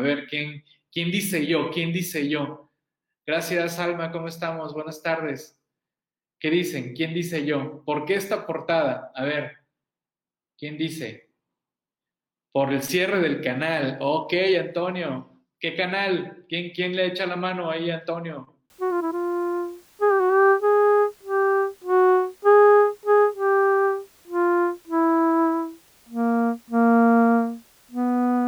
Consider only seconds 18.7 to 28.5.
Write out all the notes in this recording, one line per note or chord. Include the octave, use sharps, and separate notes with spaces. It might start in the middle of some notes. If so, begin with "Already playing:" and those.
F#4
F4
E4
F4
G#4
G4
F#4
G4
G#4
G4
F#4
G#4
G#4
G4
F4
E4
A#3
A#3
B3